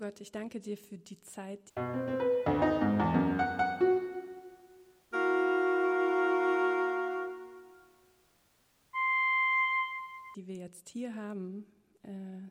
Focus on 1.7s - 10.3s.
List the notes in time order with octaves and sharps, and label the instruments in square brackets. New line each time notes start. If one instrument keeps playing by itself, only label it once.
[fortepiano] B2
C4
C4
B4
D2
D#4
G#2
E2
F#2
F#5
F#5
F#4
[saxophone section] A#3 A#4 F5 [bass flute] E4 [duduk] F#4
[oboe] C6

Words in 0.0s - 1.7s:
Gott, ich danke dir für die Zeit,